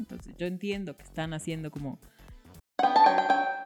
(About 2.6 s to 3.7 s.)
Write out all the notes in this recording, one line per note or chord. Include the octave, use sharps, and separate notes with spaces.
F#5
B3 G5
A5
F#3 G5
G5
F#3 G5